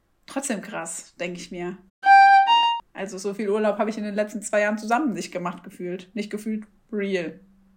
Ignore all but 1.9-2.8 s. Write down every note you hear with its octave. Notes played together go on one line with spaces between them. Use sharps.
G5
A#5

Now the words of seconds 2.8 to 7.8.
Also so viel Urlaub habe ich in den letzten zwei Jahren zusammen nicht gemacht gefühlt. Nicht gefühlt real.